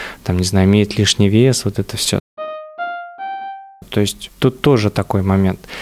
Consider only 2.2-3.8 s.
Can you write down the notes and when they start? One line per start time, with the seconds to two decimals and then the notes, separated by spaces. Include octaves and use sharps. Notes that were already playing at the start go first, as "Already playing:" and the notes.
2.38 D#5
2.79 F5
3.20 G5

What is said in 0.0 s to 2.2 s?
там, не знаю, имеет лишний вес, вот это все.